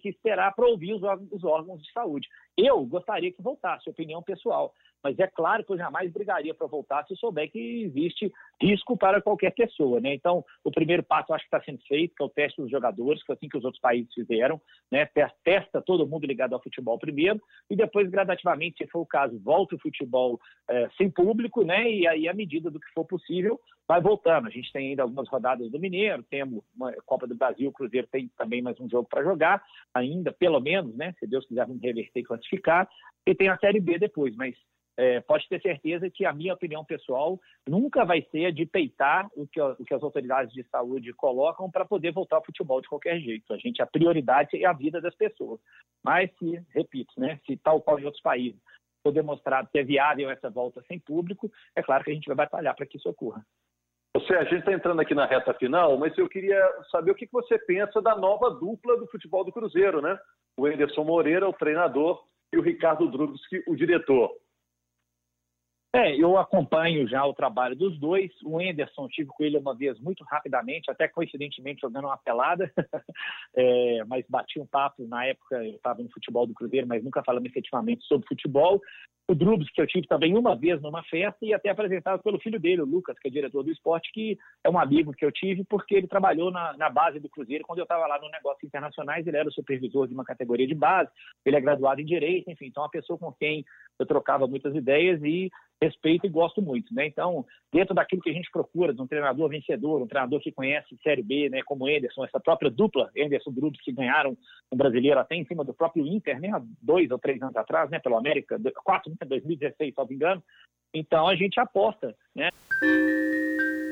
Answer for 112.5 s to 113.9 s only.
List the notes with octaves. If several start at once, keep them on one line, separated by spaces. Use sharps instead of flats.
G6
D#4 F#4 C5 A6
A#6
A#6
G6